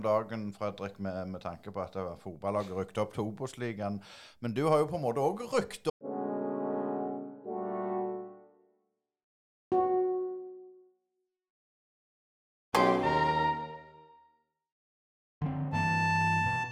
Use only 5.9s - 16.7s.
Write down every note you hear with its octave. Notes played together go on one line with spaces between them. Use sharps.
B2 D3 G#3 A3 B3 C#4
A#2 G3 A3 D4 F#4
F#4
B1 C#3 G4 C6
D#2 A#4 A#5
D3 F3 C4
G2 E3 A#3 A5
B2